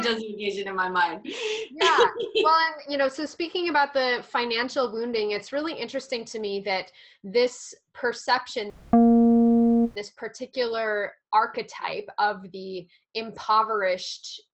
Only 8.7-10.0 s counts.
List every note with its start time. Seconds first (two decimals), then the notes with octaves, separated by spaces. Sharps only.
8.93 A#3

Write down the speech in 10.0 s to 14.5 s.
this particular archetype of the impoverished